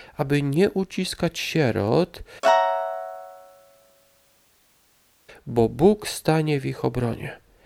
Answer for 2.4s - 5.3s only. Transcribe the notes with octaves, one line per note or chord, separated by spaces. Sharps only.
C#5 E5 F#5 A#5